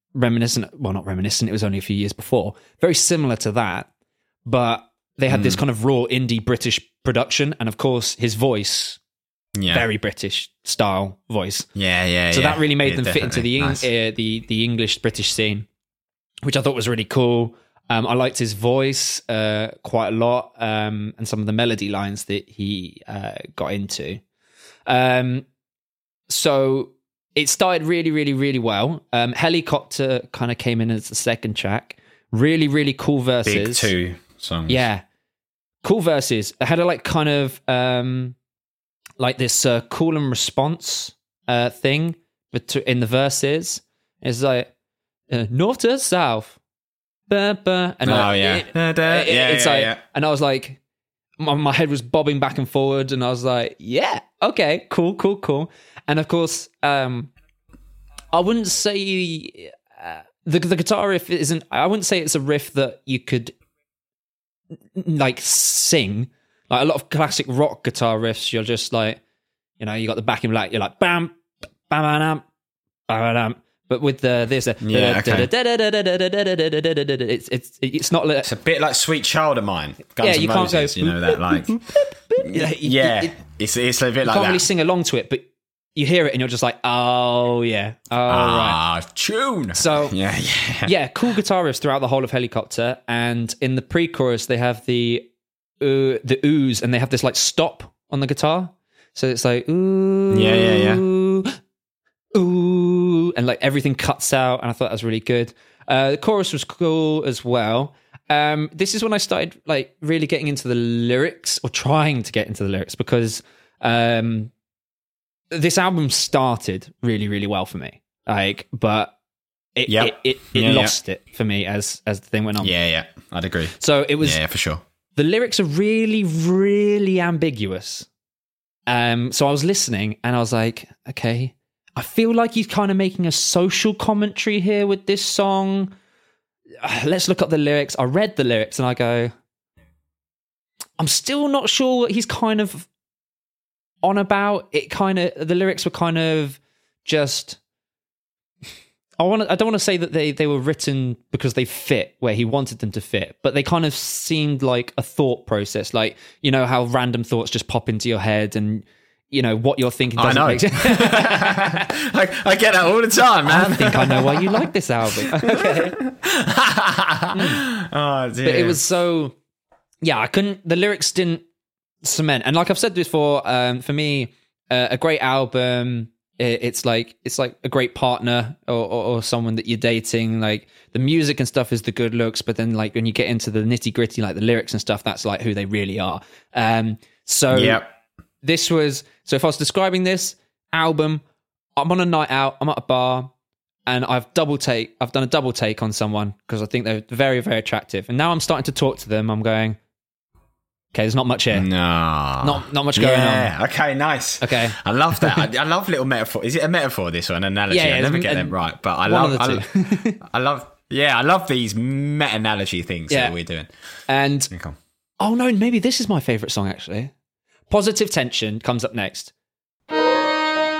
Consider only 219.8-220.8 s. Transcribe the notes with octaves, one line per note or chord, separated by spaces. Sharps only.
D#4 A#4
B4
C5
C#5
D5
D#5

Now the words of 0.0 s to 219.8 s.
reminiscent. Well, not reminiscent, it was only a few years before. Very similar to that. But they had this kind of raw indie British production. And of course, his voice, yeah. very British style voice. yeah, yeah, So yeah. that really made Yeah, them fit into the. Nice. uh, the the English British scene, which I thought was really cool. Um, I liked his voice uh, quite a lot, um, and some of the melody lines that he uh, got into. Um, so it started really, really, really well. Um, Helicopter kind of came in as the second track. Really, really cool verses. Big two songs. Yeah. Cool verses. It had a like kind of um like this uh, call and response uh thing but in the verses. It's like uh, north to south. Ba, ba, and Oh, I- yeah. it- Da, da. it- Yeah, it's yeah, like yeah. and I was like my, my head was bobbing back and forward and I was like, yeah, okay, cool, cool, cool. And of course, um I wouldn't say uh, the the guitar riff isn't. I wouldn't say it's a riff that you could like sing. Like a lot of classic rock guitar riffs, you're just like, you know, you got the Back in Black. You're like bam, bam, bam, bam, bam, But with the there's a Yeah, okay. it's it's it's not li- It's a bit like Sweet Child of Mine. Guns Yeah, you can't go- you know that like yeah, it- it's it's a bit like can't that. really sing along to it, but you hear it and you're just like, oh yeah, oh right. ah, tune. So yeah, yeah. yeah, cool guitar riffs throughout the whole of Helicopter, and in the pre-chorus they have the uh, the ooze, and they have this like stop on the guitar, so it's like ooh, Yeah, yeah, yeah. ooh, and like everything cuts out, and I thought that was really good. Uh, the chorus was cool as well. Um, this is when I started like really getting into the lyrics, or trying to get into the lyrics, because um, this album started really, really well for me. Like, but it Yep. it, it, it Yeah, yeah. lost it for me as as the thing went on. yeah, yeah. I'd agree. So it was Yeah, for sure. the lyrics are really, really ambiguous. Um, so I was listening and I was like, okay, I feel like he's kind of making a social commentary here with this song. Let's look up the lyrics. I read the lyrics and I go, I'm still not sure what he's kind of on about. It kind of the lyrics were kind of just. I want. I don't want to say that they they were written because they fit where he wanted them to fit, but they kind of seemed like a thought process. Like you know how random thoughts just pop into your head, and you know what you're thinking. I know. I, I get that all the time, man. I think I know why you like this album. okay. Hmm. oh dear. but it was so yeah i couldn't the lyrics didn't cement and like i've said before um, for me uh, a great album it's like it's like a great partner or, or, or someone that you're dating like the music and stuff is the good looks but then like when you get into the nitty gritty like the lyrics and stuff that's like who they really are um so Yep. this was so if I was describing this album, I'm on a night out, I'm at a bar, and I've double take. I've done a double take on someone because I think they're very, very attractive. And now I'm starting to talk to them. I'm going, okay, there's not much here. No. Not not much going on. yeah. Okay. Nice. Okay. I love that. I, I love little metaphor. Is it a metaphor? This or an analogy? Yeah, yeah, I never get them right, but I love. I, I love. Yeah, I love these meta analogy things Yeah. that we're doing. And oh no, maybe this is my favorite song actually. Positive tension comes up next.